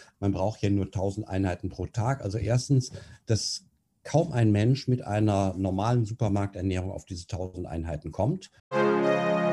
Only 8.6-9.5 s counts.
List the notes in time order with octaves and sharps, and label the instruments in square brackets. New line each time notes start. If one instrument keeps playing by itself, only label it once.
[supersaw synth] C#3 F3 G#3 C5
D#5